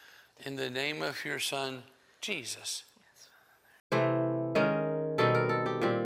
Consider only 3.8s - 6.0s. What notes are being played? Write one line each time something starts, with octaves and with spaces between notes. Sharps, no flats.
C3 E3 A3 C5
D#3 G#3 C#4 A#4
B2 G3 C4 D#4 A4
A#4
A4
G4
A#2 G3 C4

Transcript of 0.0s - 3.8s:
in the name of your son, Jesus. Yes,